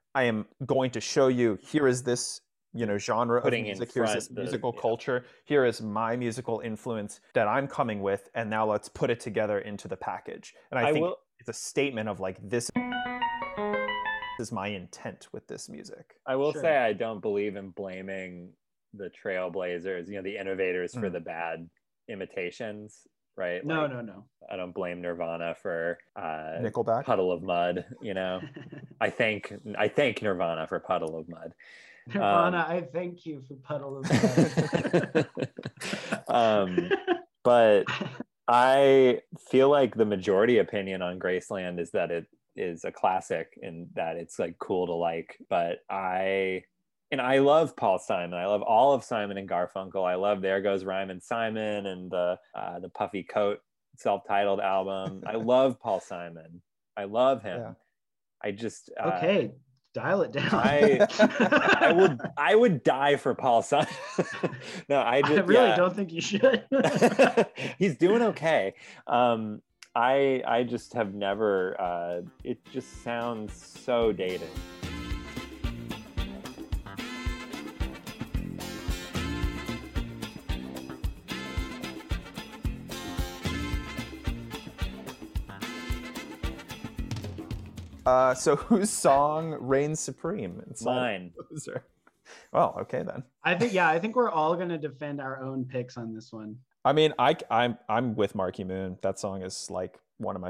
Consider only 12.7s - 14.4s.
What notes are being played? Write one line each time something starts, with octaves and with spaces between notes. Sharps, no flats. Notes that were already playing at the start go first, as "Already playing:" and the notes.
B3
F#5
B3
A#5
C#5
G#3
C5
B5
A5
B5